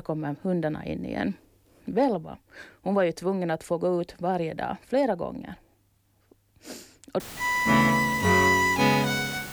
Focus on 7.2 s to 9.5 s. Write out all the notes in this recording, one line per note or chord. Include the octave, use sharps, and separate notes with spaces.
B5
D2 C#3 E3 B3
F#2 C#3 F#3 B5
C#3 G#3 B3 G#5
F#5